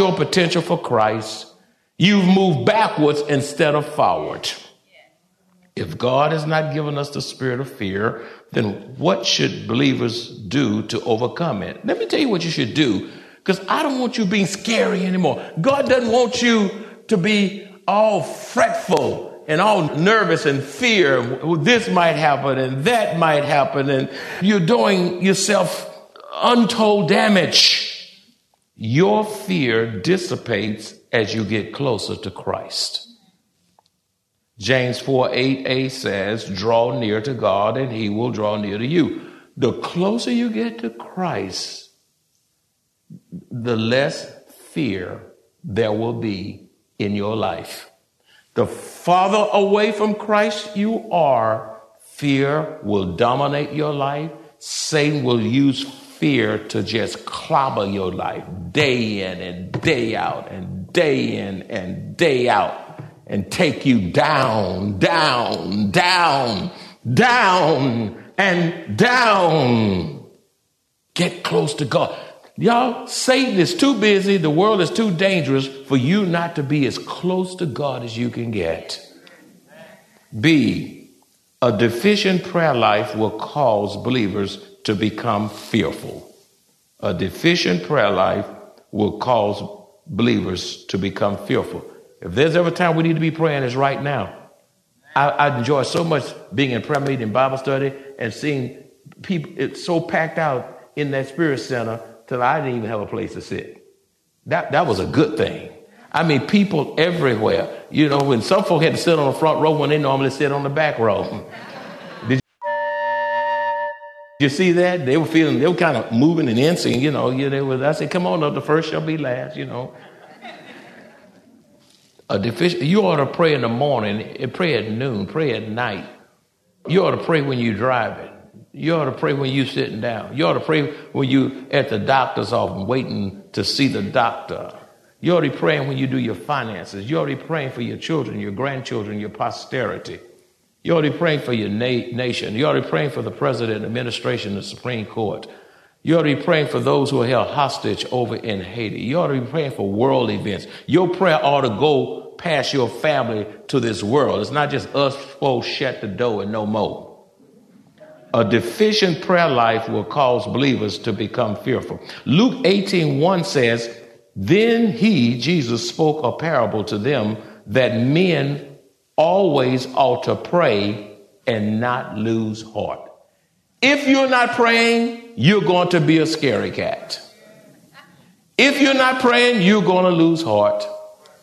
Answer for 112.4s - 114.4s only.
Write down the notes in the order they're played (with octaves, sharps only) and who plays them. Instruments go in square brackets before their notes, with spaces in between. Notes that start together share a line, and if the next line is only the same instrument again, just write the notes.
[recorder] D5 [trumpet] A#5